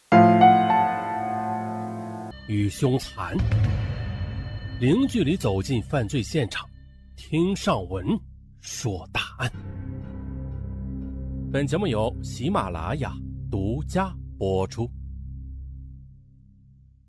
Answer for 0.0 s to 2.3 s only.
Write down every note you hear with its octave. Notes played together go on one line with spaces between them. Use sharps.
A2 F3 F5
F#5
A5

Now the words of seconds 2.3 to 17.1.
与凶残，零距离走进犯罪现场，听上文说大案。本节目由喜马拉雅独家播出。